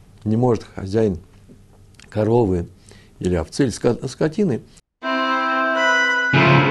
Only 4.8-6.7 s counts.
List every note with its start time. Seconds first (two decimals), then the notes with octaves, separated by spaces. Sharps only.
5.03 C4 E4 C5
5.76 B4 B5
6.34 C#3 F3 E4 A4 C5